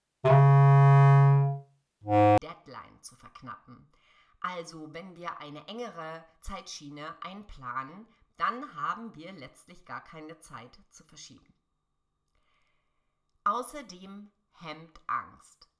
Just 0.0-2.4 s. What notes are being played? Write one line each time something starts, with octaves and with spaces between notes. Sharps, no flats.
C3
C#3
G#2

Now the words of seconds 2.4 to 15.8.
Deadline zu verknappen? Also, wenn wir eine engere Zeitschiene einplanen, dann haben wir letztlich gar keine Zeit zu verschieben. Außerdem hemmt Angst.